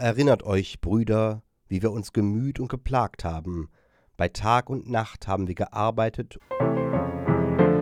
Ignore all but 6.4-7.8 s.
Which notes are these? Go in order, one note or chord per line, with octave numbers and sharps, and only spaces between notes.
C5
C3 E3 A3 C#5
C5
F2 C#3 F3 C#5
F2 C3 E3 G#3
D3 F3 A3 C5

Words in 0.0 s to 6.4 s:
erinnert euch, Brüder, wie wir uns gemüht und geplagt haben. Bei Tag und Nacht haben wir gearbeitet,